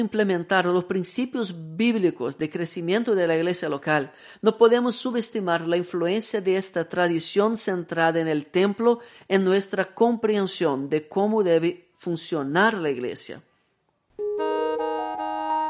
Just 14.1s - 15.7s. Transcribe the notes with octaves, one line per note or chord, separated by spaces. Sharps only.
G#4
D#4 A#4
B4
A#4
D#4 G#5
F#5
D#4 G#5
A#5
A#5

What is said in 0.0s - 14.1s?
implementar los principios bíblicos de crecimiento de la iglesia local, no podemos subestimar la influencia de esta tradición centrada en el templo en nuestra comprensión de cómo debe funcionar la iglesia.